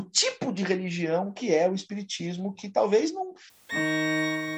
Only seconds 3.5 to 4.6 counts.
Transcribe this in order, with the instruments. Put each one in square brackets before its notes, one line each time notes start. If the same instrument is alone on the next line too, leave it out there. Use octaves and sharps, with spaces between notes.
[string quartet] D#3 C#6 A#6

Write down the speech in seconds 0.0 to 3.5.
tipo de religião que é o espiritismo, que talvez não